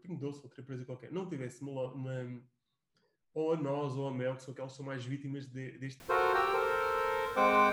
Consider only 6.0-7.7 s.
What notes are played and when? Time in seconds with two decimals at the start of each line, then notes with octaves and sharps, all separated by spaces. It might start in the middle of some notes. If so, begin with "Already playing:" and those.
6.09 F4 F#4 A4 A#4 C5
6.35 G4 G5 A#5 E6
6.53 A4 A#4 C5
7.37 G#3 C4 C5 F#5 G5 D6